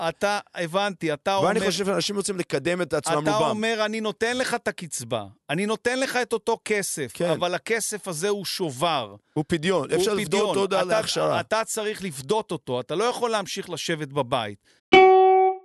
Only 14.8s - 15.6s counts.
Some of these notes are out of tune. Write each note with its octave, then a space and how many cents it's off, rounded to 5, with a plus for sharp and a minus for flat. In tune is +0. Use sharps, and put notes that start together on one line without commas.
F#4 +35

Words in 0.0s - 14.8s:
אתה, הבנתי, אתה אומר... ואני חושב שאנשים רוצים לקדם את עצמם אתה רובם. אומר, אני נותן לך את הקצבה, אני נותן לך את אותו כסף, כן. אבל הכסף הזה הוא שובר. הוא פדיון, אפשר לפדות. אותו אתה- להכשרה. אתה צריך לפדות אותו, אתה לא יכול להמשיך לשבת בבית.